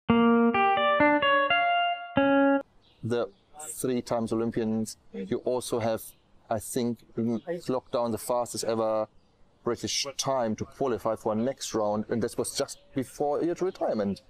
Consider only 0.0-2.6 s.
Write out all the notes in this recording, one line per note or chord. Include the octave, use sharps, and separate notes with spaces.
A#3
G4
D5
D4
C#5
F5
C#4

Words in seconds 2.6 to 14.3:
the three times Olympians, you also have, I think, locked down the fastest ever British time to qualify for a next round, and this was just before your retirement